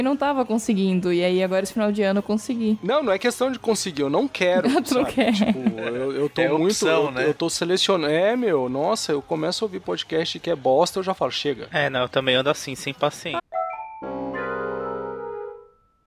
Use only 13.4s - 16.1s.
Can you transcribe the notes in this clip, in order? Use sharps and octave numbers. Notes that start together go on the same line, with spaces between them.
E5 F#5 E6
A5 D7
C2 C#4
G#4 A#4 B4 C6 A6
E6